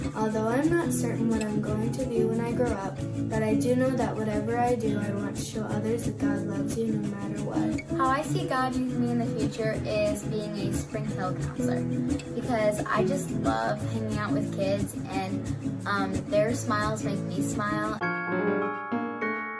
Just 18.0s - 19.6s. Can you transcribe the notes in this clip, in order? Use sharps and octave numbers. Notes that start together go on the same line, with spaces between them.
F3 C#6 F6 G#6 C#7
F3
F#3
G#3
G3
G#5 C#6 E6
A#3
A3 C#6 F#6 A#6 C#7